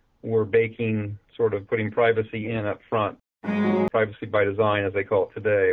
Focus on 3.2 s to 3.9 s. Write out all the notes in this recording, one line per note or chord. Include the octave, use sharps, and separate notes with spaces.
G#1 G#3
F#3 D#4 F#4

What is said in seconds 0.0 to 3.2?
were baking sort of putting privacy in up front,